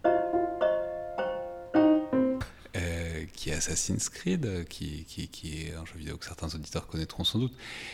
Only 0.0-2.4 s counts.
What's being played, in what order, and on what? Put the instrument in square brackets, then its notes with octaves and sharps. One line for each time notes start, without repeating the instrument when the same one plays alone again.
[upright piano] F4 [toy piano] C5 D#5 A#5 C#6
[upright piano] F4
[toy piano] C5 D#5 A#5 C#6
C5 G5 A#5 C#6
[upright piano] D#4 [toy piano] C5 G5 A#5 C#6
[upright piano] C4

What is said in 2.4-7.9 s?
euh, qui est Assassin's Creed, qui, est un jeu vidéo que certains auditeurs connaîtront sans doute,